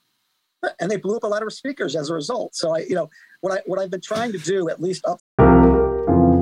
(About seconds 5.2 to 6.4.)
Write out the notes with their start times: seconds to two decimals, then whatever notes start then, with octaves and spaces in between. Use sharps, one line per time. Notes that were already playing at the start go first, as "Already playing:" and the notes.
5.39 C2 C3 F3 G4 A#4
5.73 G4 A#4
6.07 F2 C#3 E3 F4 G#4